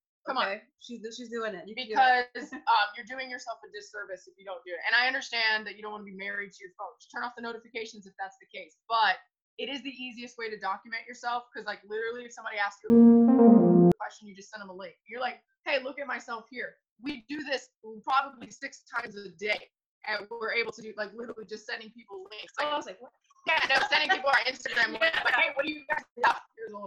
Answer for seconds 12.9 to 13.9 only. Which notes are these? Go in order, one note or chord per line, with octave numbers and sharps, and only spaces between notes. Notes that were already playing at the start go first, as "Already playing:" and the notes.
Already playing: A#3
C4
A#3
G#3
F3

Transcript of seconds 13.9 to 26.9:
a question, you just send them a link. You're like, hey, look at myself here. We do this probably six times a day. And we're able to do like literally just sending people links. Like, I was like, what? Yeah, no, sending people our Instagram link. Like, hey, what do you guys? Here's.